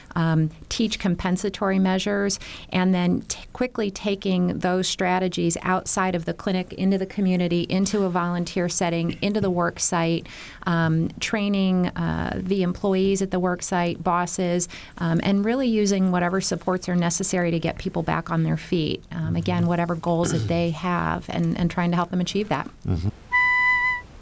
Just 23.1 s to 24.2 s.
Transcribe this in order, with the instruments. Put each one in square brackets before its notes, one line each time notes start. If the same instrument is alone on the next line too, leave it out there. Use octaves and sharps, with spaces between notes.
[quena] B5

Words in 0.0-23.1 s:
um, teach compensatory measures, and then t- quickly taking those strategies outside of the clinic into the community, into a volunteer setting, into the work site, um, training uh, the employees at the work site, bosses, um, and really using whatever supports are necessary to get people back on their feet. Um, again, whatever goals that they have, and, and trying to help them achieve that.